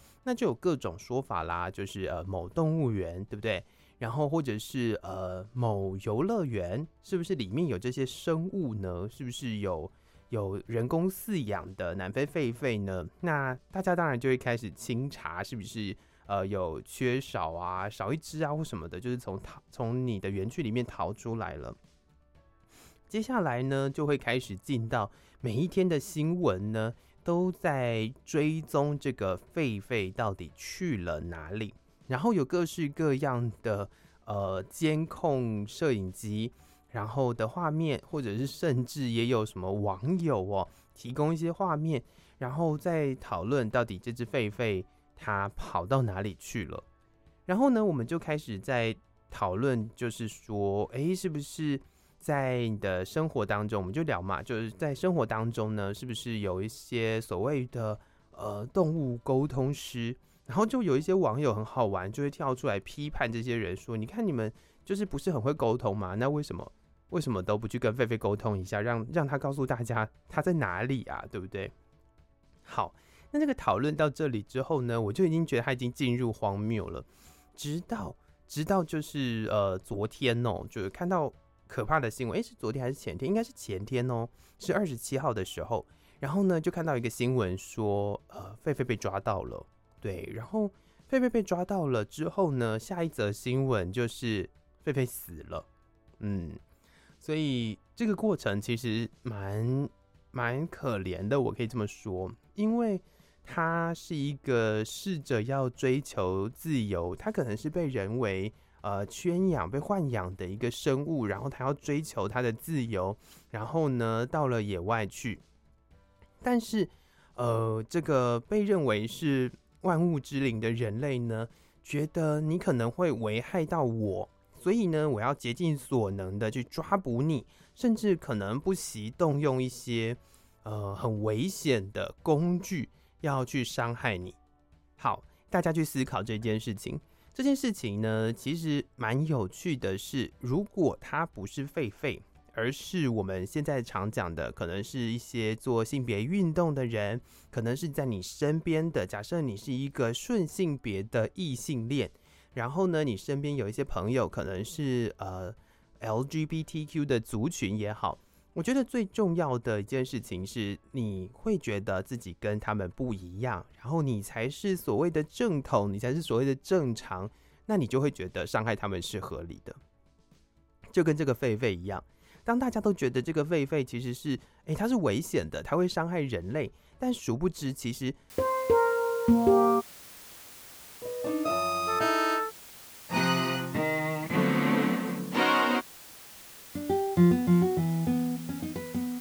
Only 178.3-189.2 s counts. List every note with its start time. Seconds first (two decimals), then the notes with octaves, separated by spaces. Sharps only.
178.38 C5
178.70 A#4
179.28 A#3
179.47 G4
181.02 B4 D#5
181.24 D4 D#4
181.45 F#2 F3 E5 D#6
181.88 A4
182.00 D#4 E4 G#4 E5
183.12 C3 F3 A#5 D#6 F#6
183.73 D#3
184.31 D3 F3 F#3 A3 B3 C4
185.32 B3 C#4 D#4 F#4 A#4 C5
186.75 D4
186.89 G4
187.17 F3
187.31 B3
187.47 F3
187.62 F#4
187.77 E3
188.07 B3
188.49 C#4
188.62 D#4
188.76 B4
188.94 B3